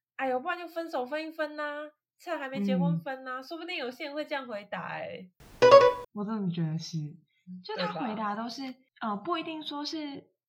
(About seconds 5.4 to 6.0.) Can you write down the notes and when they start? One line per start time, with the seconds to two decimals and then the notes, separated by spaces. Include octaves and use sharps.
5.62 B4
5.71 C#5
5.81 B4